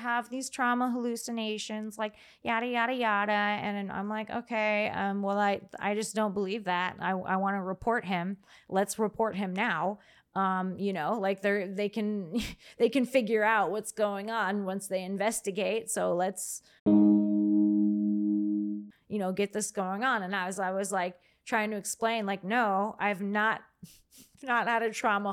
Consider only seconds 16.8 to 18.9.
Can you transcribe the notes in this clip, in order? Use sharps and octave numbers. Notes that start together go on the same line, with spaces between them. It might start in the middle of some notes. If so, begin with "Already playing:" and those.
G#3 D#4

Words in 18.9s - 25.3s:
you know, get this going on. And as I was like trying to explain, like, no, I've not not had a trauma